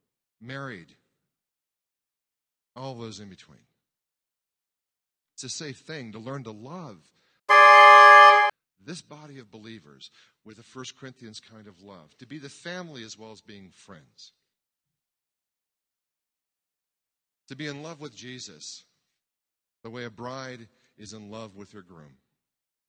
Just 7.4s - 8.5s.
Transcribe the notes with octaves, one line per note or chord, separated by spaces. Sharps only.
G#4 D5 C6